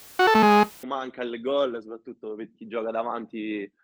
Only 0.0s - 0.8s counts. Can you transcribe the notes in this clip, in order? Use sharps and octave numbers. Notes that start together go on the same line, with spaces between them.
F#4
A4
A3
G#3